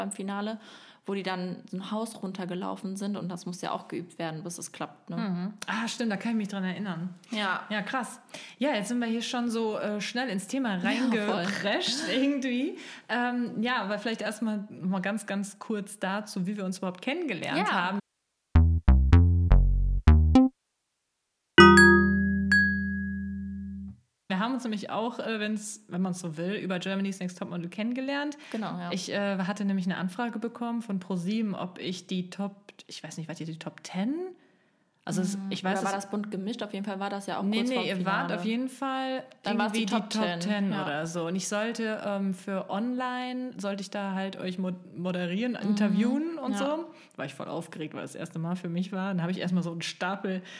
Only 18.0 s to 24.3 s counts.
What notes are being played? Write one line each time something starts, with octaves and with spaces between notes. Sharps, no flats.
E2
C2
F2
F#1
D#2
C4
E2 G3 F4 D#6
G#6
G#6